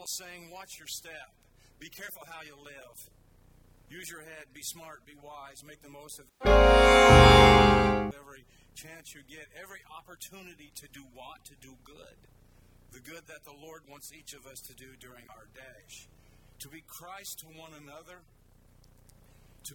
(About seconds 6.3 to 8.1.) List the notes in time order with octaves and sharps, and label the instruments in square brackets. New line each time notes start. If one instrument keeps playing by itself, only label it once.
[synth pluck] G#1 G#3 D5 [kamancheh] A#3 C4 [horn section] F#4 G#4 F5
[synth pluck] A1 D#2 B2 [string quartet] G#2 G4